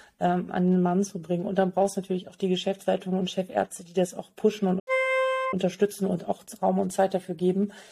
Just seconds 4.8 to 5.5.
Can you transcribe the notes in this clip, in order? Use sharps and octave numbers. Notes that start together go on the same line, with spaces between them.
C5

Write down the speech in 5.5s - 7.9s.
unterstützen und auch Raum und Zeit dafür geben,